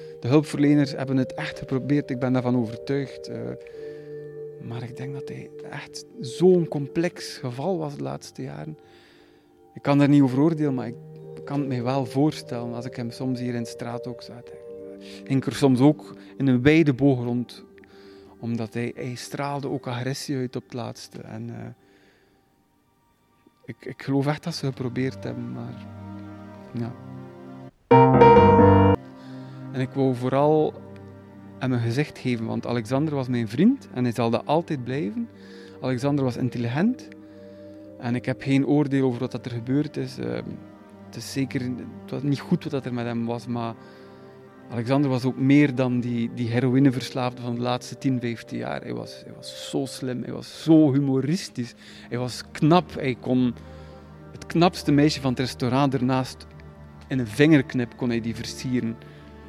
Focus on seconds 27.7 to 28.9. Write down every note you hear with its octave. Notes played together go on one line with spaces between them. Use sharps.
C3 A#4
C#2
A#4
G1 A#4
G2